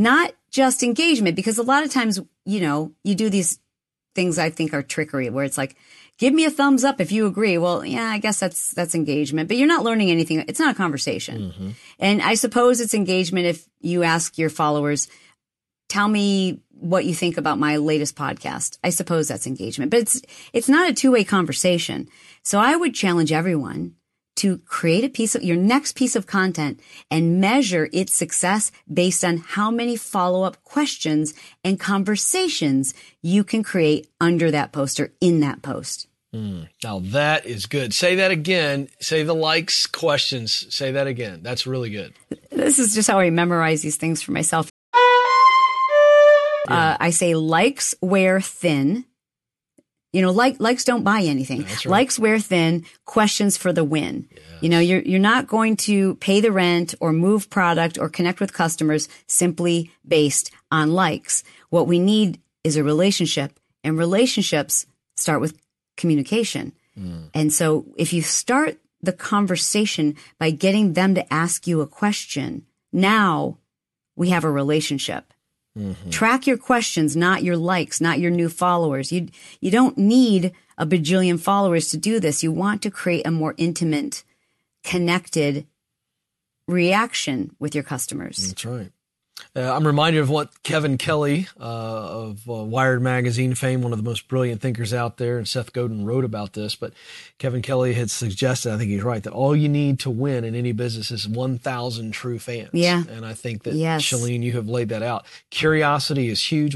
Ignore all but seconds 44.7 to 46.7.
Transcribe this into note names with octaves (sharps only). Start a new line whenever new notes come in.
B4
C6
D5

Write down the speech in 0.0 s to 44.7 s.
Not just engagement, because a lot of times, you know, you do these things I think are trickery where it's like, give me a thumbs up if you agree. Well, yeah, I guess that's, that's engagement, but you're not learning anything. It's not a conversation. Mm-hmm. And I suppose it's engagement if you ask your followers, tell me what you think about my latest podcast. I suppose that's engagement, but it's, it's not a two way conversation. So I would challenge everyone to create a piece of your next piece of content and measure its success based on how many follow up questions and conversations you can create under that post or in that post. Mm, now that is good. Say that again. Say the likes questions. Say that again. That's really good. This is just how I memorize these things for myself.